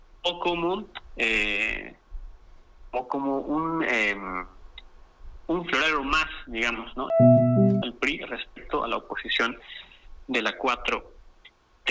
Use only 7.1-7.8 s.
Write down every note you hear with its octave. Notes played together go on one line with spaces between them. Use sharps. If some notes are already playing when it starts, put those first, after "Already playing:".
Already playing: E5
B2
B2
G3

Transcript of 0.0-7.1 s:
o como, o como un em, un florero más, digamos, ¿no?